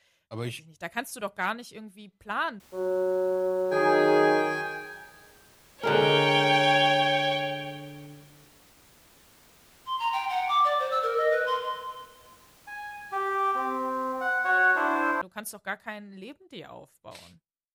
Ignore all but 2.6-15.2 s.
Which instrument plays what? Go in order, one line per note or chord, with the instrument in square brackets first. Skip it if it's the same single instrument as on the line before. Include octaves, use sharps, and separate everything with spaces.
[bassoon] F#3
[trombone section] D#3 G#4 [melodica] G5 G#5
[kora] D3 G#3 A#4 [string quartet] C#5 G5
[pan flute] C6
A#5
G5
F#5
D6
D5
C5
E6
A#4
D#5
B4
C6
[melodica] G#5
G4
C4
F#5
F#4 C#5 F#5
D4 E4 C5